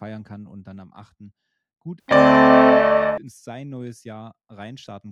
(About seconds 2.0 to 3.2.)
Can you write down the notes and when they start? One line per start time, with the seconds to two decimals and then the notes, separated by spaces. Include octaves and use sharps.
2.11 D2 A3 C4 D5 D#5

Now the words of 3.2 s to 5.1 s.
ins sein neues Jahr reinstarten